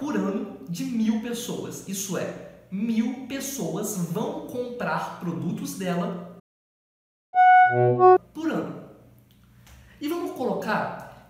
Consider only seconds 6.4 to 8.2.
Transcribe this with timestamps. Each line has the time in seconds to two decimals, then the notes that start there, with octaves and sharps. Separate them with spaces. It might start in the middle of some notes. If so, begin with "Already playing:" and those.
7.35 F#5
7.68 B2
7.98 F#4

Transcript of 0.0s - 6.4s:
por ano de mil pessoas. Isso é, mil pessoas vão comprar produtos dela